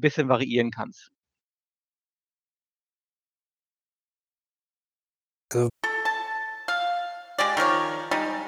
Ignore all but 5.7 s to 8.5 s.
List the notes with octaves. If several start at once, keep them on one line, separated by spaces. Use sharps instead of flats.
A4
A5
F5
G#3 G4 D5
D#3 F3 A#4 C#5
G3 G#3 D#4